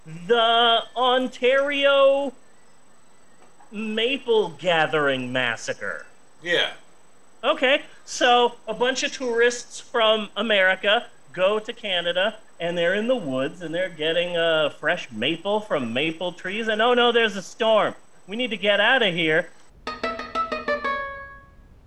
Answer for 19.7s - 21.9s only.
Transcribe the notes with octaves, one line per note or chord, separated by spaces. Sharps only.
D#5
E5
D#5
E5
D#5
D5
C#5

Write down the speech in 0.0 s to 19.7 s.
The Ontario Maple Gathering Massacre. Yeah. Okay, so a bunch of tourists from America go to Canada and they're in the woods and they're getting uh, fresh maple from maple trees. And oh no, there's a storm. We need to get out of here.